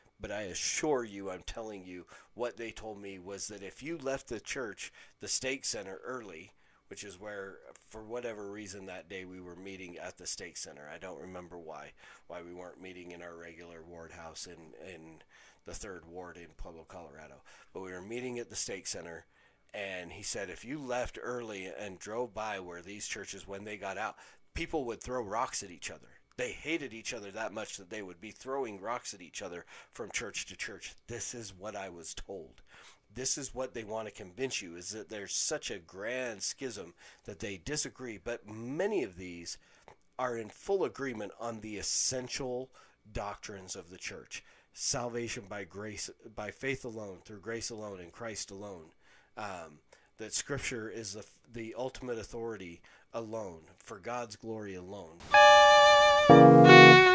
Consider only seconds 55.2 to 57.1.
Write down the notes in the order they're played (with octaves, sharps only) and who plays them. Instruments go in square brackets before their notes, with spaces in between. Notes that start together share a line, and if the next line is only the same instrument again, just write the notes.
[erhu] D5 [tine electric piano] G#5
[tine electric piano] C#3 E3 A#3
[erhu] F#4